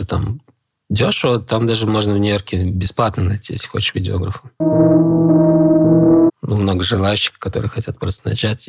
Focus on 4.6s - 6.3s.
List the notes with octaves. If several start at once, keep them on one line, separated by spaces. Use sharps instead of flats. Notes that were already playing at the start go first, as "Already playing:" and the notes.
Already playing: E3 D#4
E3
D#4
E3
D#4
D#4
E3
E3
E3